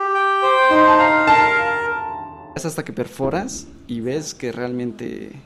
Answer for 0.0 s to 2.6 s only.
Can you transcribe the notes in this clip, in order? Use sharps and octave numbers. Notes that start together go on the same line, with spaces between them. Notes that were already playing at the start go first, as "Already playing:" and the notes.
Already playing: G4
G5
C5
D#4 C6
A5
F5 A#5
A#4 A5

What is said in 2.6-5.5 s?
es hasta que perforas y ves que realmente